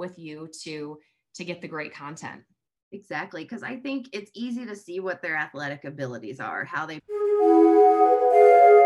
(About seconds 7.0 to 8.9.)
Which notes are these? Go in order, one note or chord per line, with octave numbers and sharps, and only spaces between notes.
G#4
G#4
E4 F#5
G#4
G#4
G#4
B4
B4
G#4 F5
C#5
G#4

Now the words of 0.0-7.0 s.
with you to to get the great content. Exactly, because I think it's easy to see what their athletic abilities are, how they